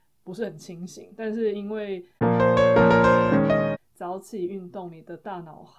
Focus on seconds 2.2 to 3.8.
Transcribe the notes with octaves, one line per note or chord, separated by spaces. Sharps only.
A#2 F3 A#3
C5
C#5
A#2 F3 A#3 A#4
A#4
C5
D#3 G#3 C#4
D#5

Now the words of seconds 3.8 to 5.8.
早起运动，你的大脑